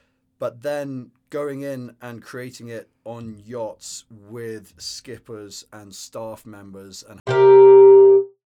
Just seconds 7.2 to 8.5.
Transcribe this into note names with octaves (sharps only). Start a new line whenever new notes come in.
C3 G4 A#4